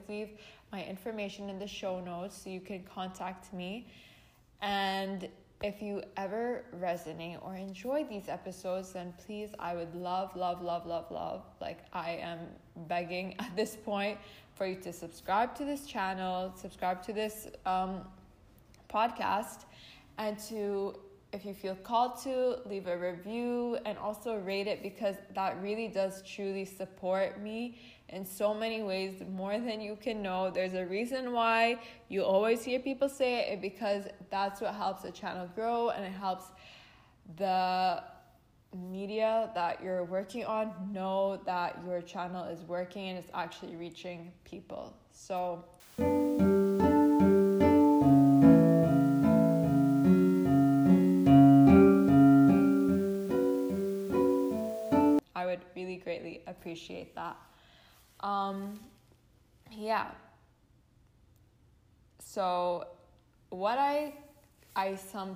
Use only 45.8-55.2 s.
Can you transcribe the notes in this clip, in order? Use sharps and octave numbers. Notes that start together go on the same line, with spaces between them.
B3 D4
G3
D4 A4
G3
D4 A4
C#3
E3 A3 C#4 E4
C#3
E3 A3 C#4 E4
C#3
F#3 C#4
C#3
F#3 C#4
C#3
G3 C#4 G4
C#3
G3 C#4 G4
G3
C#4 F#4 B4
G3
C#4 F#4 B4
A3
D4 A4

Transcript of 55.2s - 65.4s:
I would really greatly appreciate that. Um, yeah so what I I some